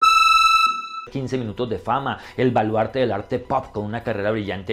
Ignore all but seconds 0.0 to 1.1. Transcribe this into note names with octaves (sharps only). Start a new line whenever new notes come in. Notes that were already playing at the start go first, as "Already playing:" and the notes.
E6